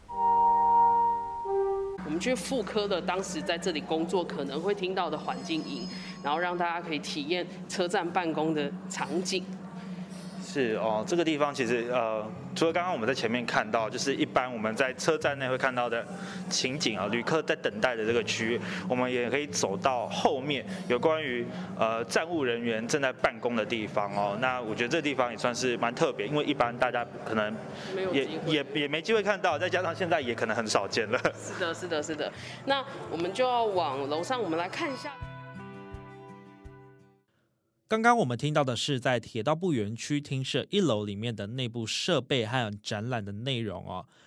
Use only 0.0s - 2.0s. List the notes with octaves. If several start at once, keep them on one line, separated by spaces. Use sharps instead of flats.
G2 A#4 G5 A#5
G4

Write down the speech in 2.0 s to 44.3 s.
我们去复刻了当时在这里工作可能会听到的环境音，然后让大家可以体验车站办公的场景。是哦，这个地方其实呃，除了刚刚我们在前面看到，就是一般我们在车站内会看到的情景啊，旅客在等待的这个区域，我们也可以走到后面有关于呃站务人员正在办公的地方哦。那我觉得这地方也算是蛮特别，因为一般大家可能也也也没机会看到，再加上现在也可能很少见了。是的，是的，是的。那我们就要往楼上，我们来看一下。刚刚我们听到的是在铁道部园区厅舍一楼里面的内部设备还有展览的内容哦。